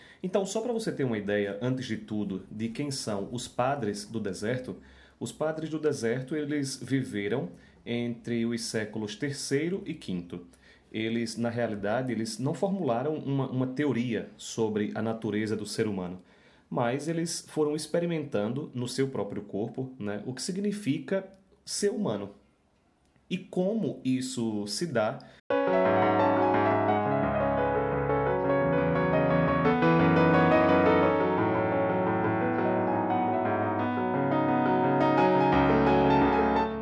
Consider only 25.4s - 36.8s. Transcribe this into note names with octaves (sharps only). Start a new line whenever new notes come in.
C#4 B4
F#3
E5
G#2
F#5
G#2
C#4 A5
F#3
G#5
G#2
E5
G#2
G#3 F#5
C#3
E5
C#2
D#5
C#4
G#3 B4
C#3 A4
C#2 B4
C#4 A4
F#3 B4
C#3
C#5
E2
B4
E2
F#3 C#5
C#3 D#5
E2 C#5
E2 C#5
B3 A4
E3 B4
F#2 B4
D#4 B4
B3 C#5
E3 D#5
F#2 B4
D#4 A4
C#4
F#3
A2
A2
C#4
F#3
A2
A2
B3 B4
F#3
D#5
G#2
G#5
D#4
B3 F#5
F#3
E5
G#2
D#4
B3
F#3
C#3
D#4
B3
F#3
C#3
D#4
F#3 G#5
C#3
G#5
C#2
A3
F#3 G#5
C#3
A5
C#2
G#5
A3
A3 A5